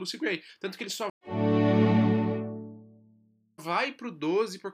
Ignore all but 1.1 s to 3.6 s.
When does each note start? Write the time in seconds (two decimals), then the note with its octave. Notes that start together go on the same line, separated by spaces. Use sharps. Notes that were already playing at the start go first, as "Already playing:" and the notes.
1.27 A2 F#3 A3 D4 F#4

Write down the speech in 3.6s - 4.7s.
vai pro 12 por